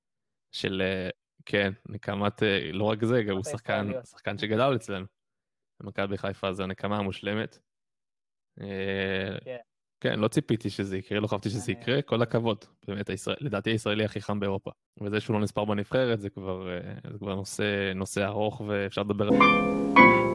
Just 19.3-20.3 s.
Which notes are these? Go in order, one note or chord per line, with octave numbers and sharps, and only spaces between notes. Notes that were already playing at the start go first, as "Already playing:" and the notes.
Already playing: C#2 C3 E3 G#3 B3
C6 D6
C2 A#2 G3 C4 E4 B5 C#6